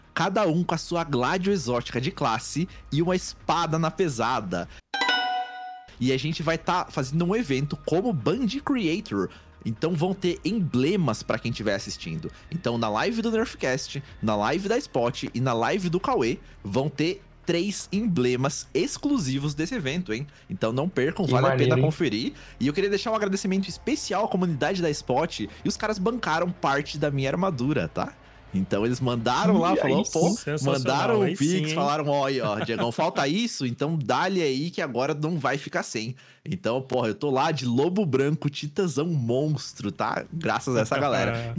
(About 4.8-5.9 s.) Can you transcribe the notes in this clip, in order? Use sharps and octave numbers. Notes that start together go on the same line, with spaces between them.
G5
B5
F#5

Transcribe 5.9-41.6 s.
E a gente vai estar tá fazendo um evento como Band Creator. Então vão ter emblemas para quem estiver assistindo. Então na live do Nerfcast, na live da Spot e na live do Cauê vão ter três emblemas exclusivos desse evento, hein? Então não percam, que vale maneiro, a pena hein? conferir. E eu queria deixar um agradecimento especial à comunidade da Spot e os caras bancaram parte da minha armadura, tá? Então eles mandaram lá, falou, aí pô, sim, mandaram o sim, Pix, hein? falaram, ó, aí, ó, Diegão, falta isso, então dá-lhe aí que agora não vai ficar sem. Então, porra, eu tô lá de lobo branco, titãzão monstro, tá? Graças a essa galera.